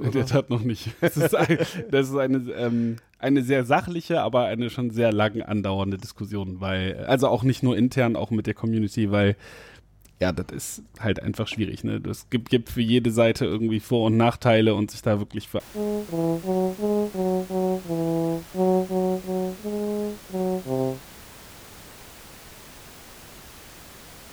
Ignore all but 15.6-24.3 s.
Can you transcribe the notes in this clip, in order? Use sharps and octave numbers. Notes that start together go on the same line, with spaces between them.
G#3
E3
F#3
G#3
F#3
F#3
E3
F#3
F#3
F#3
G#3
F#3
C3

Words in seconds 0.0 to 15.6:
Oder? Der hat noch nicht. Das ist, ein, das ist eine, ähm, eine sehr sachliche, aber eine schon sehr lang andauernde Diskussion, weil, also auch nicht nur intern, auch mit der Community, weil ja, das ist halt einfach schwierig. Ne? Es gibt, gibt für jede Seite irgendwie Vor- und Nachteile und sich da wirklich für